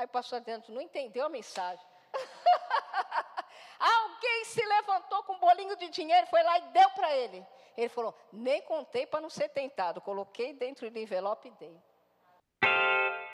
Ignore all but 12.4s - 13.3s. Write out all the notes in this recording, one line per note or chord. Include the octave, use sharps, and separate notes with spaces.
G4 A4 C5 D#5 F5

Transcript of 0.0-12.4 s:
o pastor Adriano não entendeu a mensagem. Alguém se levantou com um bolinho de dinheiro, foi lá e deu para ele. Ele falou: nem contei para não ser tentado. Coloquei dentro do envelope e dei.